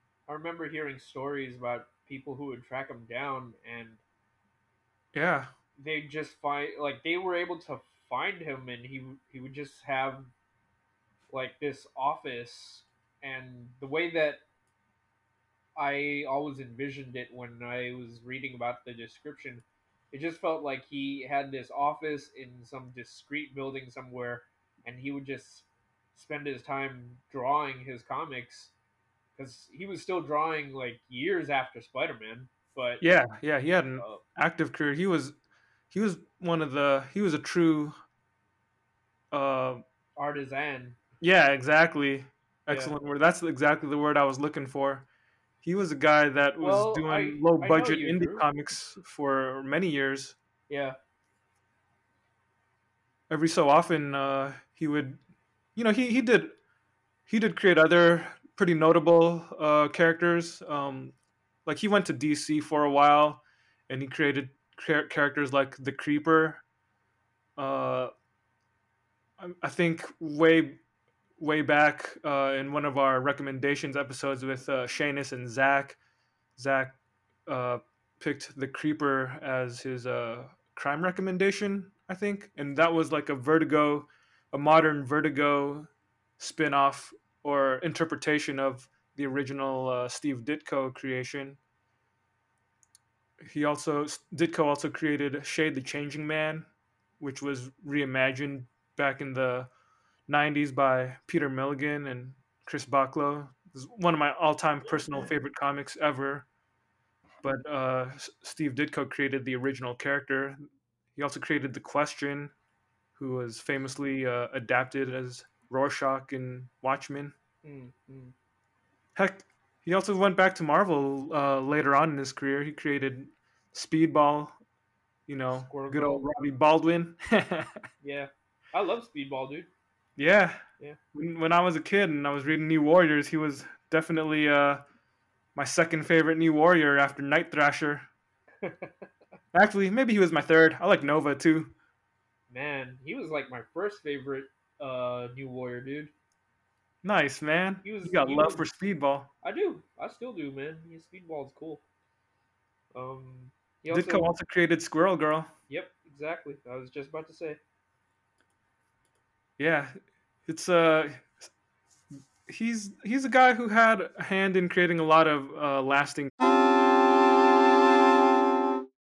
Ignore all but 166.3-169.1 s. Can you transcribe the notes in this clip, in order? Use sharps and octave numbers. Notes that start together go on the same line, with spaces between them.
C4 C#4 F4 G4 A5